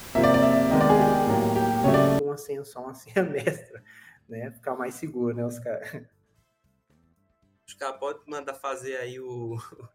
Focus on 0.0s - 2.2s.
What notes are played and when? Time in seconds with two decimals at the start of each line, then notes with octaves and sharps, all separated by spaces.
0.15 C3 F3 A#3 E5
0.23 D5
0.34 D5
0.43 E5
0.71 D#3 G#3 B3 D#5
0.81 D5
0.89 G#4
1.00 G4
1.27 A2 F#3 A#3
1.56 G4
1.84 C#3 F#3 A3 C#5
1.94 D5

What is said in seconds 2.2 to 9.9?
uma senha só, uma senha mestra, né? Ficar mais seguro, né, Oscar? Oscar, pode mandar fazer aí o,